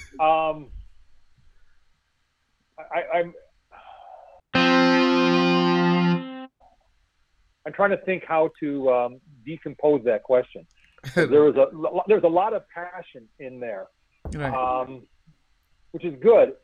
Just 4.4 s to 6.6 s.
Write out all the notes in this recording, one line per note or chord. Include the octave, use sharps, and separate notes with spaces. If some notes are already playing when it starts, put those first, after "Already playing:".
F3 C4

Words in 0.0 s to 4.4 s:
Um I, i'm